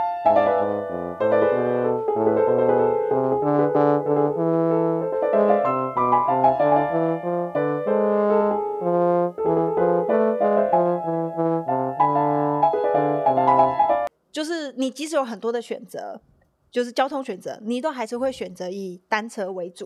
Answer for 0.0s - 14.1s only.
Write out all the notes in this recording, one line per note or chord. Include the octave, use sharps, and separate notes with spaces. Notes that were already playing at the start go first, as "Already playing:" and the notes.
Already playing: F5 A5
G#2 E5 G#5
D5 F5
B4 D5
G#2
F2
A2 A4 C5
B4 D5
G#4 B4
B2
A4
G#4
A2 A4
G#4 B4
A4 C5
B2 A4 C5
A4 C5
G#4 B4
A4
C3 G#4
G#4
D3 A4
G#4 B4
D3 G#4 B4
B4
D3 A4
G#4
G#4
E3
A4
A4 C5
A4 C5
B4 D5
G#3 C5 E5
D5 F5
C3 C6 E6
B2 B5 D6
G#5 B5
C3 F5 A5
E5 G#5
D3 D5 F5
G#5
D5 F5
E3
F3
D3 B4 D5
G#3 A4 C5
A4
A4
G#4
F3
A4
E3 G#4
G#4
A4
F3 G#4 B4
A3 B4 D5
G#3 D5 F5
C5 E5
F3 E5 G#5
E3
E3
C3 F5 A5
D3 G#5 B5
F5 A5
E5 G#5
G#4 B4
B4 D5
D3 D5 F5
C3 E5 G#5
F5 A5
G#5 B5
E5 G#5
G#5
D5 F5